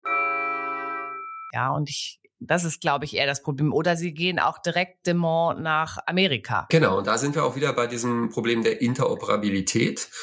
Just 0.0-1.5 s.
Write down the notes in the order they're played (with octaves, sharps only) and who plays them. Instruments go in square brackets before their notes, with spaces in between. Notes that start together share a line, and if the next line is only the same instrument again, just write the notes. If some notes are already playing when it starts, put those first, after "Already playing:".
[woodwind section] C#3 E4 G4 [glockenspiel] E6 D7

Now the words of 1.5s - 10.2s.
Ja, und ich das ist, glaube ich, eher das Problem. Oder sie gehen auch direkt dement nach Amerika. Genau, und da sind wir auch wieder bei diesem Problem der Interoperabilität.